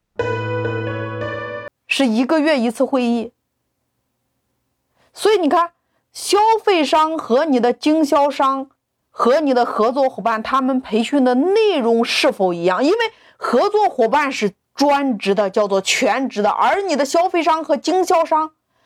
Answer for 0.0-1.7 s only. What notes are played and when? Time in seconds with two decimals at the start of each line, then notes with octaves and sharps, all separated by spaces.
0.19 A2 B4
0.65 B4
0.87 C#5
1.21 D5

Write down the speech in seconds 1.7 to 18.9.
是一个月一次会议，所以你看，消费商和你的经销商和你的合作伙伴，他们培训的内容是否一样？因为合作伙伴是。专职的叫做全职的，而你的消费商和经销商，